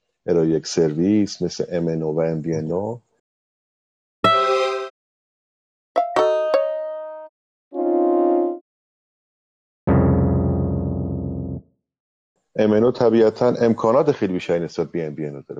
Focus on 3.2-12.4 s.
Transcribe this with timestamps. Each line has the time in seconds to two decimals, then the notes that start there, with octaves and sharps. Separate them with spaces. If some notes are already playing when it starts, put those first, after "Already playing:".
4.24 G4 C5 E5 D#6
5.96 E5 F5
6.16 D#4 F#4 A4
6.54 C#5
7.74 C4 C#4 D#4 F4
9.87 C2 F2 C#3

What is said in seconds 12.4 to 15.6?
MNO طبیعتا امکانات خیلی بیشتری نسبت به MVNO داره.